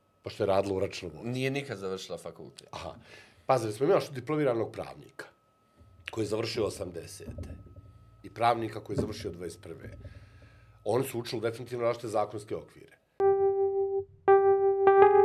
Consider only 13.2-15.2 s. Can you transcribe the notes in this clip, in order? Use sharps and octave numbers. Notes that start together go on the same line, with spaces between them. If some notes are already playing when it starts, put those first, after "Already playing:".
Already playing: G4
G4
G4
G#4